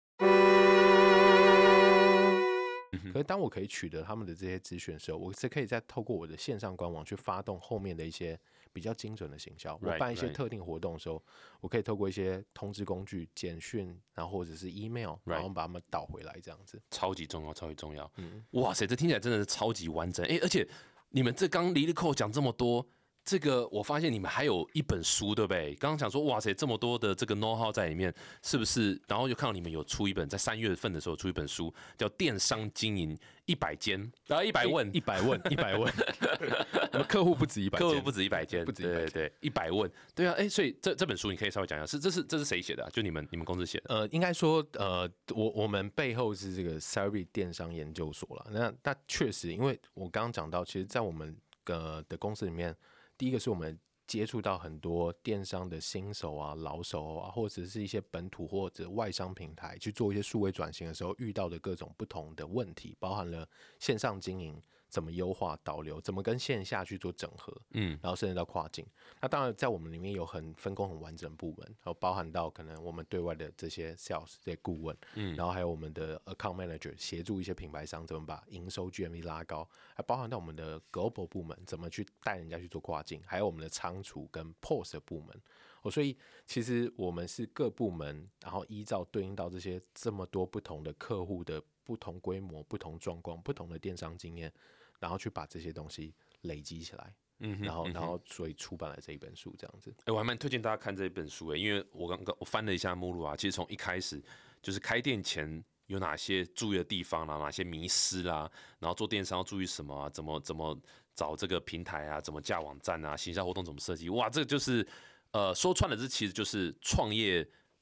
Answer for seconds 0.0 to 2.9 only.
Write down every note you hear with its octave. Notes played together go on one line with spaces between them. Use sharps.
G3 F#4 B4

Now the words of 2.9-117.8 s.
可是当我可以取得他们的这些资讯的时候，我是可以再透过我的线上官网去发动后面的一些比较精准的行销。我办一些.特定活动的时候，我可以透过一些通知工具、简讯，然后或者是 email，然后把他们导回来这样子。超级重要，超级重要。哇塞，这听起来真的是超级完整。哎、而且你们这刚离了扣讲这么多，这个我发现你们还有一本书，对不对？刚刚讲说，哇塞，这么多的这个 know how 在里面，是不是？然后就看到你们有出一本，在三月份的时候出一本书，叫《电商经营一百间》，然后一百问一百问，一百问，我们 客户不止一百，客户不止一百间，不止100对对对，一百问，对啊，哎、所以这这本书你可以稍微讲一下，是这是这是谁写的、啊？就你们你们公司写的？呃，应该说，呃，我我们背后是这个 s a r i 电商研究所了。那那确实，因为我刚刚讲到，其实，在我们呃的公司里面，第一个是我们接触到很多电商的新手啊、老手啊，或者是一些本土或者外商平台去做一些数位转型的时候遇到的各种不同的问题，包含了线上经营怎么优化导流，怎么跟线下去做整合，嗯，然后甚至到跨境。那当然，在我们里面有很分工很完整部门，然后包含到可能我们对外的这些 sales 这些顾问，嗯，然后还有我们的 account manager 协助一些品牌商怎么把营收 GMV 拉高，还包含到我们的 global 部门怎么去带人家去做跨境，还有我们的仓储跟 POS 的部门。哦，所以其实我们是各部门，然后依照对应到这些这么多不同的客户的不同规模、不同状况、不同的电商经验，然后去把这些东西累积起来。嗯哼然后，然后所以出版了这一本书，这样子。哎、我还蛮推荐大家看这一本书诶，因为我刚刚我翻了一下目录啊，其实从一开始就是开店前有哪些注意的地方啦，哪些迷失啦，然后做电商要注意什么啊，怎么怎么找这个平台啊，怎么架网站啊，行销活动怎么设计，哇，这个就是呃说穿了，这其实就是创业